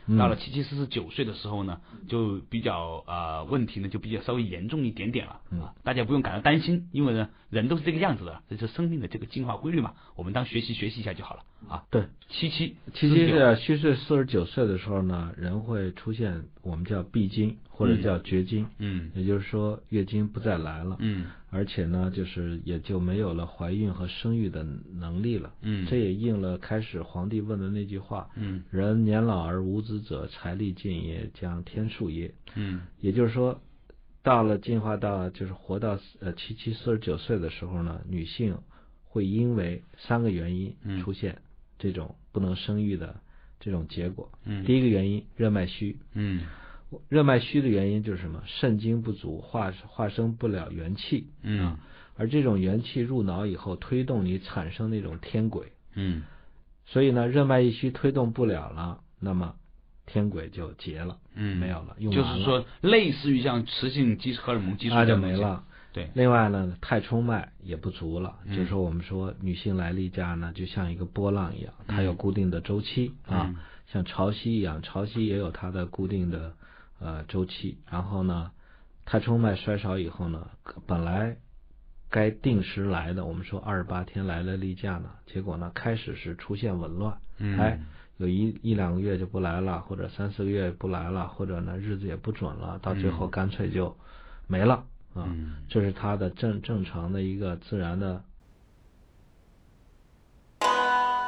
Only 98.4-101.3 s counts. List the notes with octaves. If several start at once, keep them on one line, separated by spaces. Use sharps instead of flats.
G#3 B3